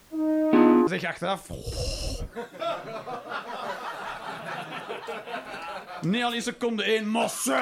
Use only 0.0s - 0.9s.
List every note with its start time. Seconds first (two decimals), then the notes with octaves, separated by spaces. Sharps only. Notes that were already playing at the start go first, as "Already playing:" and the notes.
0.12 D#4
0.53 B3 D4 F4 G#4 G#5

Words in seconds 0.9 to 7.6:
zeg je achteraf... Nee, al in seconde één, monsieur,